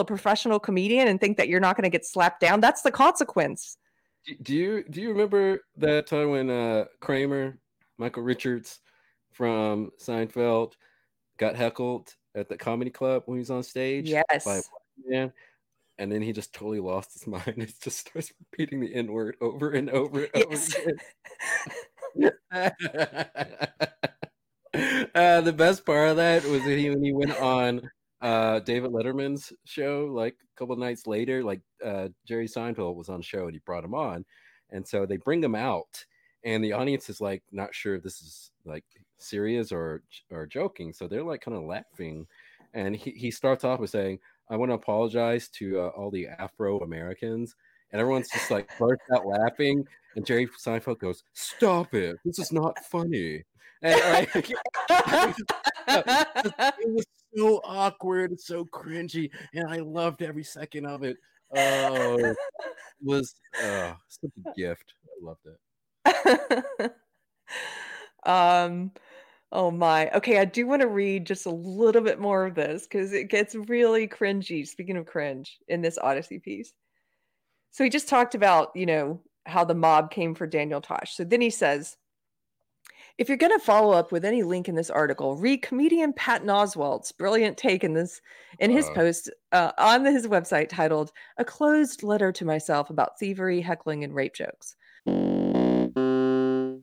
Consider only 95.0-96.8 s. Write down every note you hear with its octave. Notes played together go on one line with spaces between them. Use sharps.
F#1
B1
C3